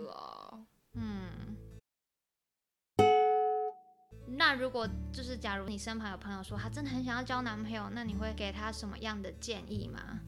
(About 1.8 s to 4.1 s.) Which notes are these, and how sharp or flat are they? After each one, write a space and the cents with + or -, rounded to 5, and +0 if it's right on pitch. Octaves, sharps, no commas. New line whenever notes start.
A4 -45 F#5 +0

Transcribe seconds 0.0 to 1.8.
了，嗯，